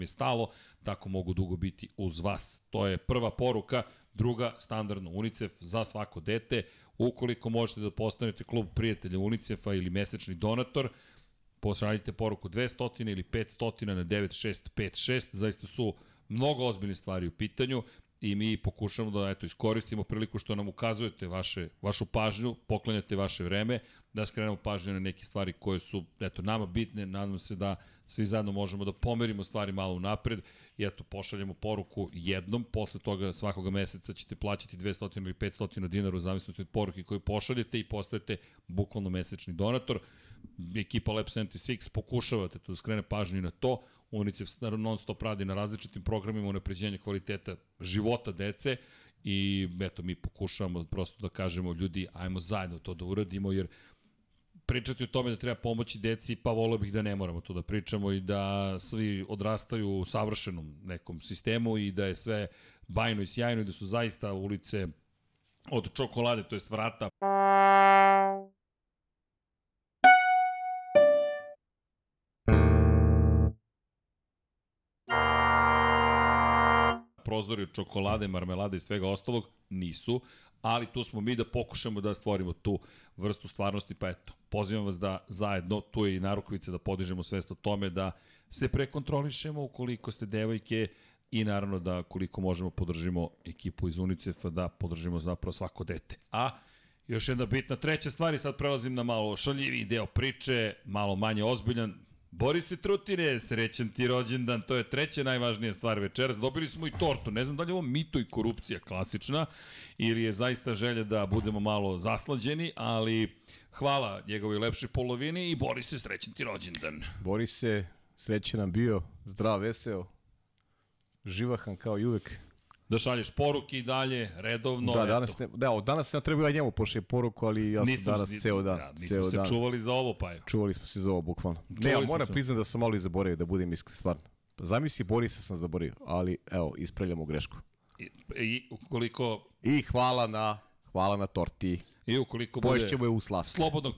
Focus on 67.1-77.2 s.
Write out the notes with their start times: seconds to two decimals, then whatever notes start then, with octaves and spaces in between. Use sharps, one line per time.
67.23 G3
70.04 F#5
70.95 D5
72.48 D#2 A2
75.10 D#2 B2 A#3 A#4 A#5 C6